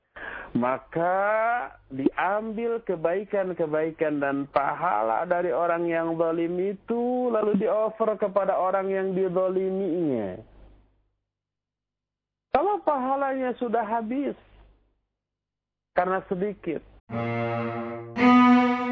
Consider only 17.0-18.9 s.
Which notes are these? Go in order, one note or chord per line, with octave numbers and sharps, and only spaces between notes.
A#2
B3